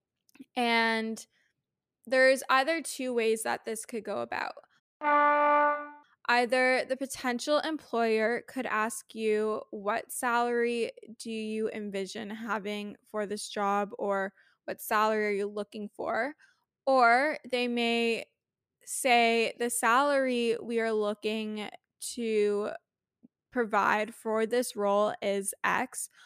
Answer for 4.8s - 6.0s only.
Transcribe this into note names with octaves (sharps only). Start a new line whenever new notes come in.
D4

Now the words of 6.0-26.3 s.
Either the potential employer could ask you, What salary do you envision having for this job? or What salary are you looking for? Or they may say, The salary we are looking to provide for this role is X,